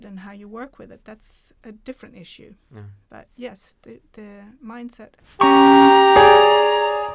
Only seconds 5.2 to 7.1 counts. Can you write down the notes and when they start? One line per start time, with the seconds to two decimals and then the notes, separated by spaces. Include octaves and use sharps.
5.41 C#4 G4 A#5 C#6
6.16 G#4 C#5 D5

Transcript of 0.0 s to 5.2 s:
and how you work with it that's a different issue yeah. but yes the, the mindset